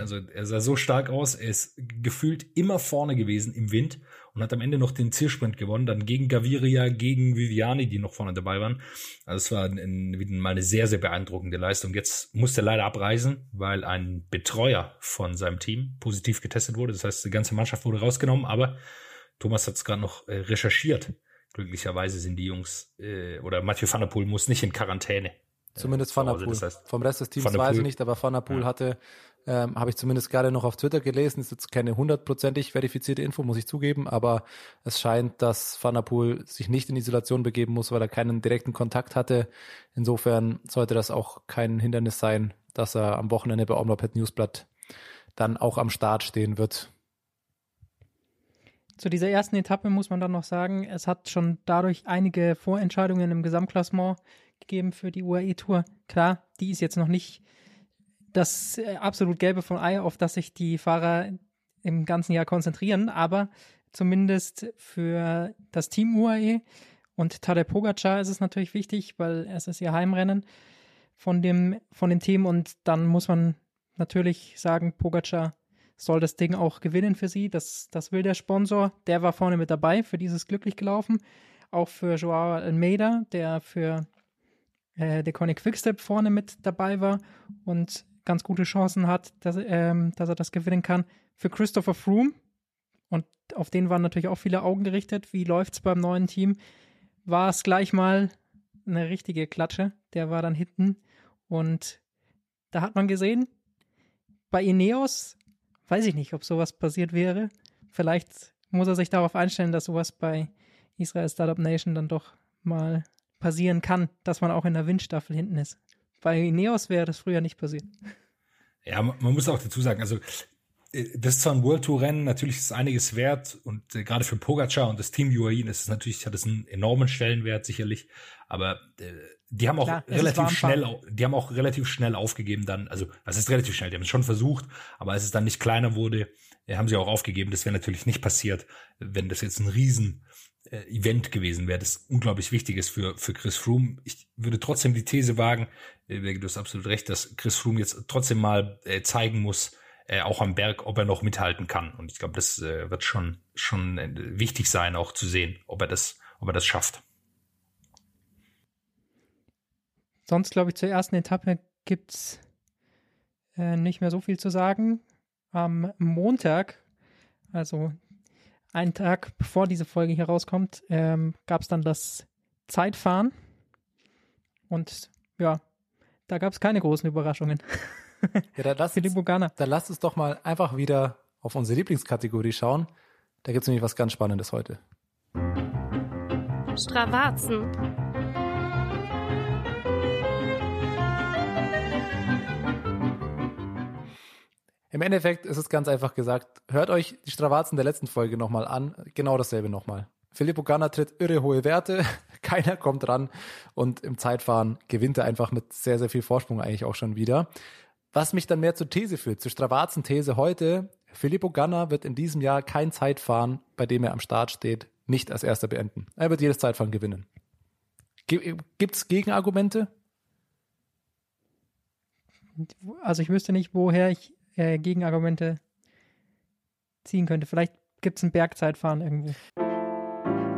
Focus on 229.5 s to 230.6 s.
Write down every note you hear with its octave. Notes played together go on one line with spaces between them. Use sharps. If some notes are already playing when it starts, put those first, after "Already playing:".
F3 A3 E4
A2 E3 G3 C#4 F4